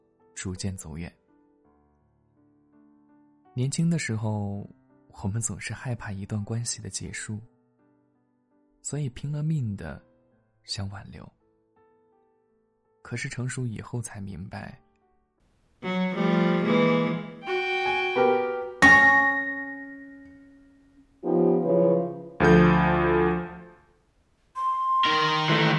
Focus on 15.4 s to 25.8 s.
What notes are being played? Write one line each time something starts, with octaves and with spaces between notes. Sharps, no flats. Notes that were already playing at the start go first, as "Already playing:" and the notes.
F#3
F3 G3 A3
E3 G#3 A#3
F#4 G5
G#5
B3 G4 A#4
C#4 A#6
F3 B3 C#4 D#4 F4 G4
C#3 F3 F#3 E4 B4 C#5
D2 F3 A4 G6
C6
D#3 A#4
E3 A3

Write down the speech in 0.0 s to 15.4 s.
逐渐走远。年轻的时候。我们总是害怕一段关系的结束，所以拼了命的想挽留。可是成熟以后才明白，